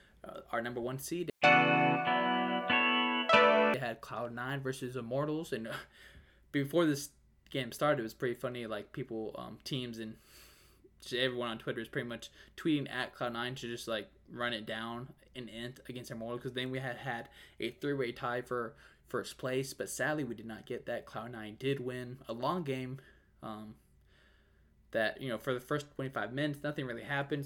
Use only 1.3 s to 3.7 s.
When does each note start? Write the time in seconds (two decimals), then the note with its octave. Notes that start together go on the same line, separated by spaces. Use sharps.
1.43 C#3 E3 B3 F#4 A4 D5 F#5
2.07 F#3 B3 E4
2.70 B3 E4 A4 C#5
3.29 E5
3.33 A3 D4 F#4 B4 D5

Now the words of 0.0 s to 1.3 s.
uh, our number one seed.